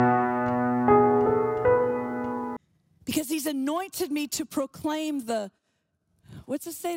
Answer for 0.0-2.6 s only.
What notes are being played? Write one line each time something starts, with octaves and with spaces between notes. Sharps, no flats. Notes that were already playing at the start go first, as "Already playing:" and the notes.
Already playing: B2 F#4
G#4
A4
B4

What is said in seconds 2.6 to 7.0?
because he's anointed me to proclaim the, what's it say?